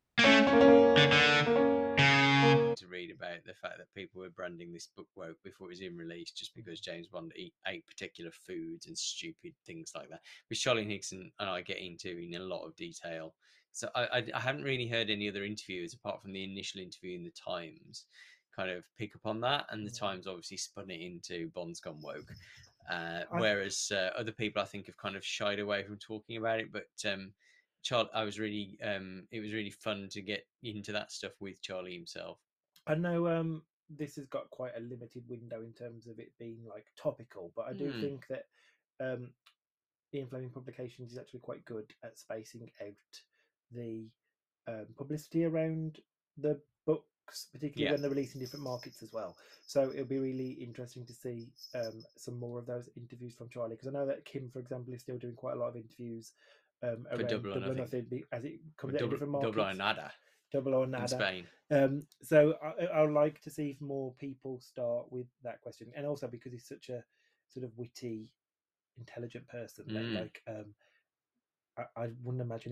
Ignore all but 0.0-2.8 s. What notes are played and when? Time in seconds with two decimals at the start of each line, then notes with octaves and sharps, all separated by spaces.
0.19 A#3
0.24 A3 C#4
0.47 C#4
0.53 A#3
0.61 C#4
0.68 A#3
0.97 D3
1.12 D3
1.46 A#3
1.56 C#4
1.99 C#3
2.43 A#3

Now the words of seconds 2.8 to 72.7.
to read about the fact that people were branding this book woke before it was in release just because James Bond eat, ate particular foods and stupid things like that, which Charlie Higson and I get into in a lot of detail. So I, I, I haven't really heard any other interviews apart from the initial interview in the Times kind of pick up on that, and the Mm. Times obviously spun it into Bond's gone woke. Uh, whereas uh, other people, I think, have kind of shied away from talking about it. But um, Charlie, I was really, um, it was really fun to get into that stuff with Charlie himself. I know um this has got quite a limited window in terms of it being like topical, but I do Hmm. think that um Ian Fleming Publications is actually quite good at spacing out the um, publicity around the books, particularly Yeah. when they're released in different markets as well. So it'll be really interesting to see um, some more of those interviews from Charlie because I know that Kim, for example, is still doing quite a lot of interviews um, around Double or Double or Nothing. Nothing as it comes out different markets. double or nada Double or in Spain. Um, so I, I would like to see if more people start with that question, and also because he's such a sort of witty, intelligent person, that Mm. like um, I, I wouldn't imagine